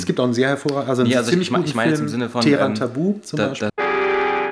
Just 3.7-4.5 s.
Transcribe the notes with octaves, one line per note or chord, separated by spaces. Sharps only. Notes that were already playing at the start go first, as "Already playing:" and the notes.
F2 D3 G3 G4 G#4